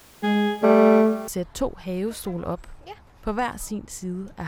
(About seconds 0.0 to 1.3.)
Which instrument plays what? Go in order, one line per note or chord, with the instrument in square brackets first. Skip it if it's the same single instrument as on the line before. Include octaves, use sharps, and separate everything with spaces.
[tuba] G#3 [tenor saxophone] G#4
[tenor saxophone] G3 [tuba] A3